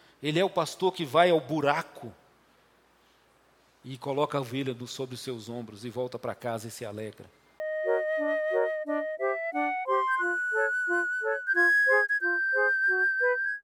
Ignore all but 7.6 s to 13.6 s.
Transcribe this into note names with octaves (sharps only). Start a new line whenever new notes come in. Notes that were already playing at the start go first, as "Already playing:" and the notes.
Already playing: D#5
F#4 A#4 C#5
D4
F#4 A#4 C#5
D4 D#5
G4 C5 E5
D4 F#5
G4 C5 C6
G6
F4 F#6
A4 C#5
F4
A4 C#5
G6
F4 G#6
G#4 C5
G#6
F4 G6
G#4 C5
F#4
B4
G#6